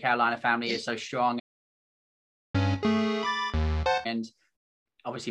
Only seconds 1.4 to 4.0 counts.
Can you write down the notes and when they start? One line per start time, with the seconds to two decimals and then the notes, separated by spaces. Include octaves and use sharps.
2.55 G2 C#4
2.83 A3 G#4
3.23 B5 D6 A6
3.54 D#2
3.86 C5 F#5 A5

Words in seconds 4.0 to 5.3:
and obviously